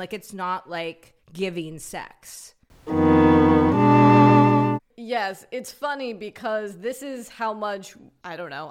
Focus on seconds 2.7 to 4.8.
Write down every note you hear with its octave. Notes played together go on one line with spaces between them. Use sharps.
F2 D#3 B3
B2 G#3 D4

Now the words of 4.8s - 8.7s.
Yes, it's funny because this is how much I don't know.